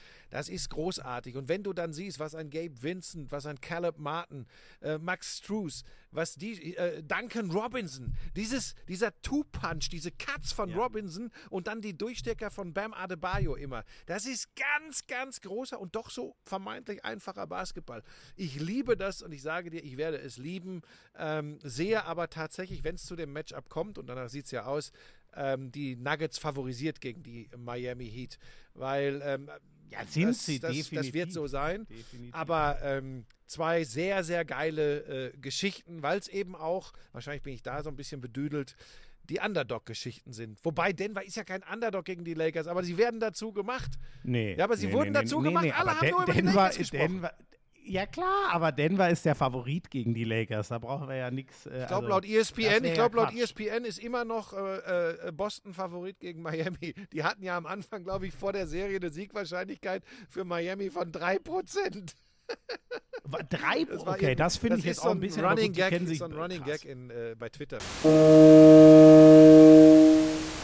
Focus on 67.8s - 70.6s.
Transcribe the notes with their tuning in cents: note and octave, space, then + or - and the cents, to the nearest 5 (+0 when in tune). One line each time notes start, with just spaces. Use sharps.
D#3 +10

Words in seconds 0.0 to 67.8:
Das ist großartig. Und wenn du dann siehst, was ein Gabe Vincent, was ein Caleb Martin, äh, Max Struess, was die, äh, Duncan Robinson, dieses, dieser Two-Punch, diese Cuts von Robinson und dann die Durchstecker von Bam Adebayo immer. Das ist ganz, ganz großer und doch so vermeintlich einfacher Basketball. Ich liebe das und ich sage dir, ich werde es lieben. Ähm, sehe aber tatsächlich, wenn es zu dem Matchup kommt, und danach sieht es ja aus, ähm, die Nuggets favorisiert gegen die Miami Heat. Weil ähm, Ja, sind das, sie, das, definitiv. Das wird so sein. Definitiv. Aber ähm, zwei sehr, sehr geile äh, Geschichten, weil es eben auch, wahrscheinlich bin ich da so ein bisschen bedüdelt, die Underdog-Geschichten sind. Wobei Denver ist ja kein Underdog gegen die Lakers, aber sie werden dazu gemacht. Nee. Ja, aber sie nee, wurden nee, dazu nee, gemacht. Alle haben Den- nur über die Denver, Lakers gesprochen. Denver, ja klar, aber Denver ist der Favorit gegen die Lakers. Da brauchen wir ja nichts. Äh, Ich glaube, also, laut ESPN, ich glaube, laut ja ESPN ist immer noch äh, äh, Boston Favorit gegen Miami. Die hatten ja am Anfang, glaube ich, vor der Serie eine Siegwahrscheinlichkeit für Miami von 3%. Drei, Das war okay, das finde ich ist jetzt so auch ein bisschen. Running Gag, so ein Running krass. Gag in, äh, bei Twitter.